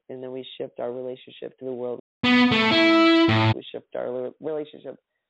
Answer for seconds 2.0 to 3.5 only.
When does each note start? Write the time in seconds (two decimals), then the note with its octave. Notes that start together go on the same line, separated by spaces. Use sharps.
2.24 B3
2.52 A3
2.71 E4
3.29 A2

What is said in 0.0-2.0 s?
And then we shift our relationship to the world.